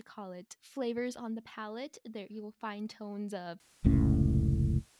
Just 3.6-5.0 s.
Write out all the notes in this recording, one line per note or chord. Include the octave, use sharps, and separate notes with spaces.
F1 C#2 A2 C#4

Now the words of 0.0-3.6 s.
call it, flavors on the palate. There you will find tones of